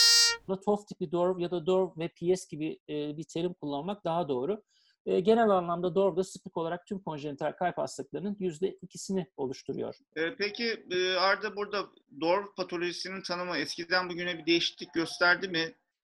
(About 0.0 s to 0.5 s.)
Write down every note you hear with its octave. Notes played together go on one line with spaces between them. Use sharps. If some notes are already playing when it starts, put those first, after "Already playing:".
Already playing: A#4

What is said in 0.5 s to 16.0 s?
burada TOF tipi DORV ya da DORV ve PS gibi e, bir terim kullanmak daha doğru. E, genel anlamda DORV da spik olarak tüm konjenital kalp hastalıklarının yüzde ikisini oluşturuyor. E, peki e, Arda burada DORV patolojisinin tanımı eskiden bugüne bir değişiklik gösterdi mi?